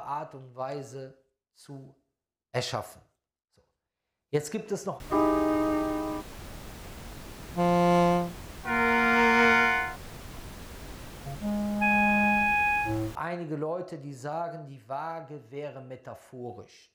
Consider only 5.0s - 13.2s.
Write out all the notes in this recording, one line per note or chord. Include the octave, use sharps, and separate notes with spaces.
D#4 E4 G4 G#4
F3
A#3 F4 A#4 F#5
C#3
G#3
G#5
A2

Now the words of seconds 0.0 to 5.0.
Art und Weise zu erschaffen. So. Jetzt gibt es noch